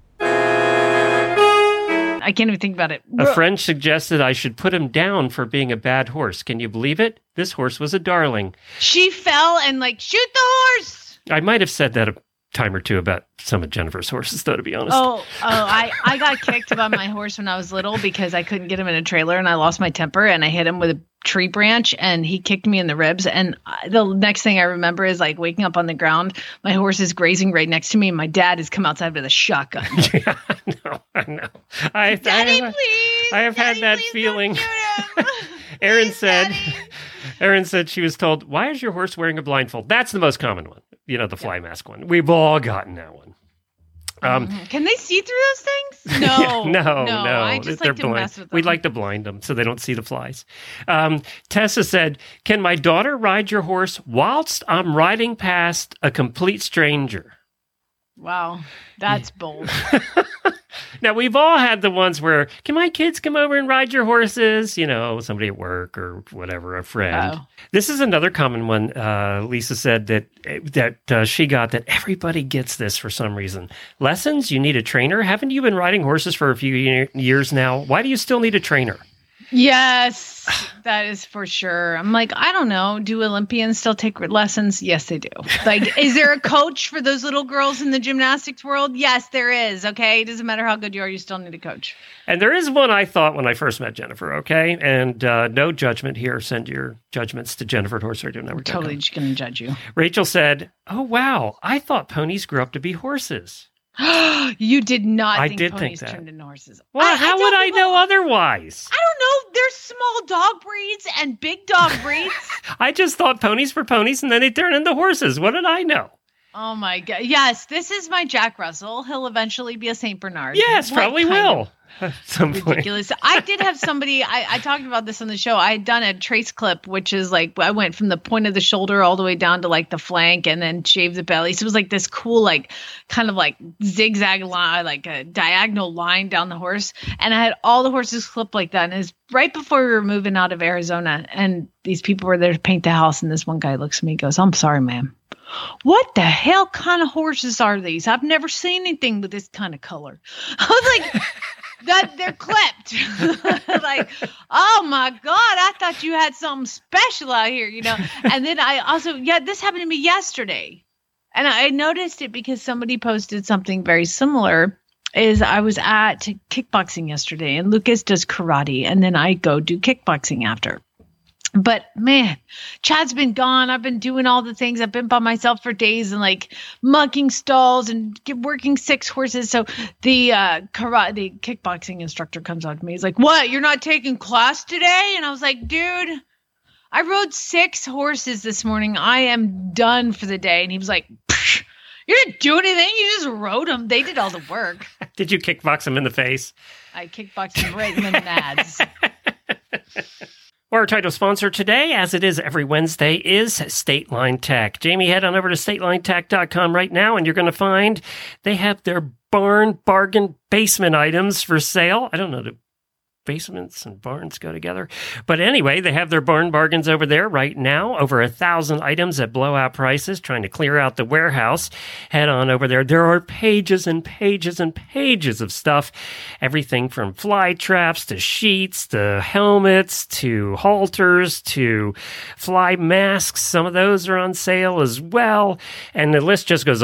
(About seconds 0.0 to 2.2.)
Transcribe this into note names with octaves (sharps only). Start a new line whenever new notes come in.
B2 E3 C4 F4 G#4
G#4
F#3 A3 E4